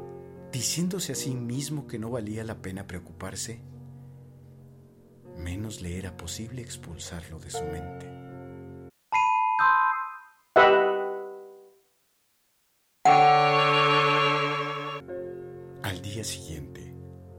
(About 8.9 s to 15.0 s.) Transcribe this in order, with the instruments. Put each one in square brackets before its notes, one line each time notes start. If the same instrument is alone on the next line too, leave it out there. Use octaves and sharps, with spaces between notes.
[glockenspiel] A5 B5 C7 D#7
C6 D#6 E6 G6
[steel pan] G4 B4 D#5 E5 F#5
[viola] D3 C#5 [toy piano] F#5 G5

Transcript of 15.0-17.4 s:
Al día siguiente,